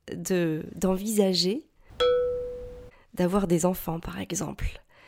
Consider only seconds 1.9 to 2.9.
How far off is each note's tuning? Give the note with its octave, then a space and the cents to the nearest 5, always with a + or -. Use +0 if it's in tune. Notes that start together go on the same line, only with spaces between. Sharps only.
B4 +0 E6 +0